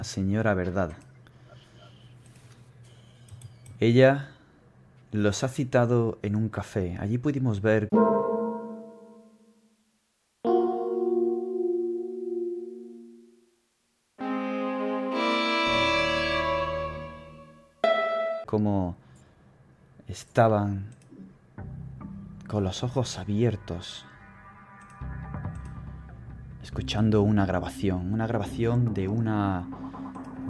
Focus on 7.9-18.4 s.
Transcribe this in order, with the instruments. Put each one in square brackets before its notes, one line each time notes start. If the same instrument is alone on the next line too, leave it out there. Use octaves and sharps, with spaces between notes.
[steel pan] G#3 A3 A#4 C5
[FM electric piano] A#3 F4 F#4
[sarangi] G#3 [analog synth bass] C4
[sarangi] A#3 [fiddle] E4 D5
[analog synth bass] D#1 [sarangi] C#5
[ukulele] E5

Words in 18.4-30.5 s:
cómo estaban con los ojos abiertos, escuchando una grabación, una grabación de una